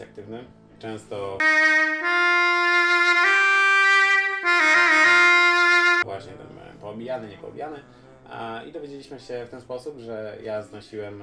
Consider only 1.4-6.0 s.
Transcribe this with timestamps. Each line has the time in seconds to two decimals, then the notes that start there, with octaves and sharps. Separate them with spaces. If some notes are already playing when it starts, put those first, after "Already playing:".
Already playing: D#4
2.04 F4
3.14 F4
3.24 G4
4.45 F4
4.60 D#4
4.75 F4
4.90 D#4
5.05 F4